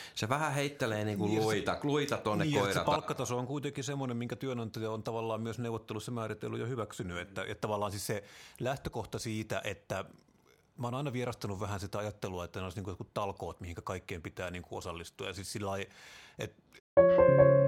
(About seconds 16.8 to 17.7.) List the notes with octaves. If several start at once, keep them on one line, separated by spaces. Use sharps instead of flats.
F3 C#5
C5
C#3
C#5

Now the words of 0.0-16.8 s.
se vähän heittelee niin kuin niin, luita, se, luita tuonne niin, koirata. Se palkkataso on kuitenkin semmoinen, minkä työnantaja on tavallaan myös neuvottelussa määritellyt ja hyväksynyt, että, että tavallaan siis se lähtökohta siitä, että mä oon aina vierastanut vähän sitä ajattelua, että ne olisi niin kuin talkoot, mihin kaikkien pitää niin kuin osallistua. Ja siis sillä lailla, että